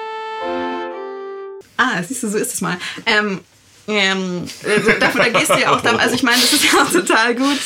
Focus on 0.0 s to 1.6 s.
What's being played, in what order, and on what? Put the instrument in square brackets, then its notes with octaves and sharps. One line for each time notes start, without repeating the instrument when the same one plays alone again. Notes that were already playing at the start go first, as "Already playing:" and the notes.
Already playing: [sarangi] A4
[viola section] C4 F4 C5
[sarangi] G4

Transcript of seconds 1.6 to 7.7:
Ah, siehst du, so ist es mal. Ähm, ähm, äh, dafür, da gehst du ja auch dann, also ich meine, das ist ja auch total gut.